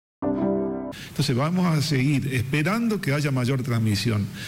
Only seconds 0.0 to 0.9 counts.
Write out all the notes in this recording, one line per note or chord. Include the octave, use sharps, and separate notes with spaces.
C2 D4
E4
G3